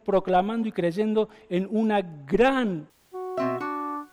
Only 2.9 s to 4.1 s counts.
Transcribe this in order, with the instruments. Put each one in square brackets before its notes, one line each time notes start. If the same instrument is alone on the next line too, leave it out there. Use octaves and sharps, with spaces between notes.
[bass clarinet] F#4
[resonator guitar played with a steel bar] B2 C4 E5
[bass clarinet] D4 [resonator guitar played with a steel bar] F#4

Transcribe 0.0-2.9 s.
proclamando y creyendo en una gran